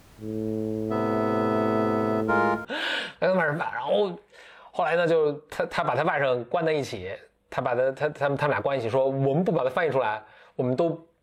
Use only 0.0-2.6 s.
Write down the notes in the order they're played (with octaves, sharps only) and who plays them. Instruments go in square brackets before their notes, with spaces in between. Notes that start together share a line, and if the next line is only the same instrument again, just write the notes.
[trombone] A2
[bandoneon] C3 B3 E5
G#3 F4 A#4